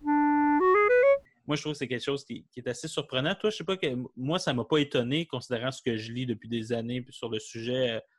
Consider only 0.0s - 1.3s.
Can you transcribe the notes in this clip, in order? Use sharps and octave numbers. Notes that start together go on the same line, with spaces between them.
D4
F#4
G#4
B4
C#5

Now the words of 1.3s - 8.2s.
Moi, je trouve que c'est quelque chose qui, qui est assez surprenant. Toi, je sais pas que moi, ça m'a pas étonné, considérant ce que je lis depuis des années sur le sujet, euh,